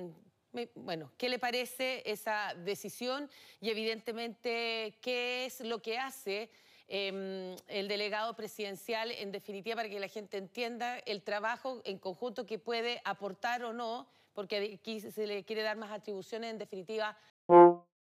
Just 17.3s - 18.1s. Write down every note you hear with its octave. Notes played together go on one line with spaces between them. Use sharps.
F3